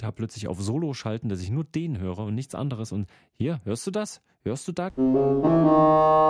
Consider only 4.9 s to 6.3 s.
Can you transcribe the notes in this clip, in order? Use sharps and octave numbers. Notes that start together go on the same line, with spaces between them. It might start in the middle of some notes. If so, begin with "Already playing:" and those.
C3
C#3
D#3
E3
D#3